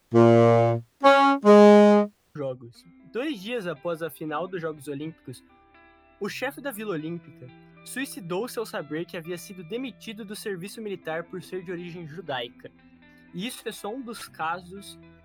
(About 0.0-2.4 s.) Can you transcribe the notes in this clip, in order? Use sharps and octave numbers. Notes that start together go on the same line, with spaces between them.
A#2
C#4
G#3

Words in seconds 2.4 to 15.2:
Jogos. Dois dias após a final dos Jogos Olímpicos, o chefe da Vila Olímpica, suicidou-se ao saber que havia sido demitido do serviço militar por ser de origem judaica. E isso é só um dos casos